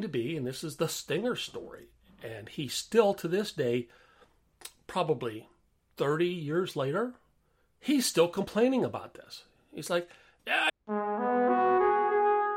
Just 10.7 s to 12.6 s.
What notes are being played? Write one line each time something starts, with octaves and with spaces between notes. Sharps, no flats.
G#3
B3
F#4
G#4
G#4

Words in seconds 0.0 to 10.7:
to be, and this is the Stinger story. And he still, to this day, probably 30 years later, he's still complaining about this. He's like, Yeah,